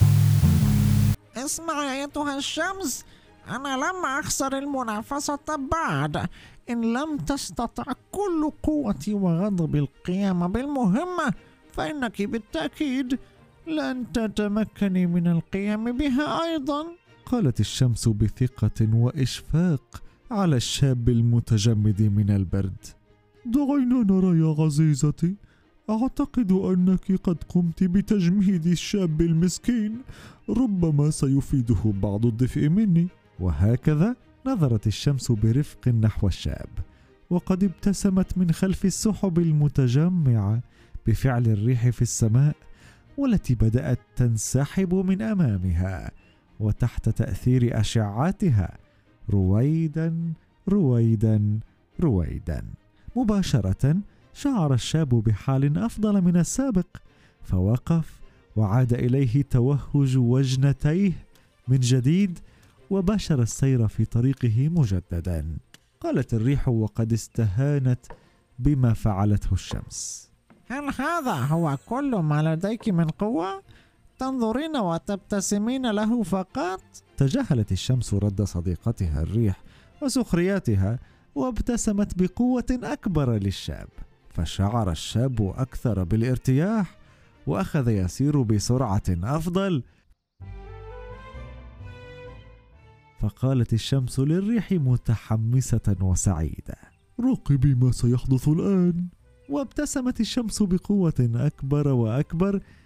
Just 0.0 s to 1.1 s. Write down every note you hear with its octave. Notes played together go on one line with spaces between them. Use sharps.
G#2 D3
F2 D3 F3 A3
G#1 G#2 C#3 G#3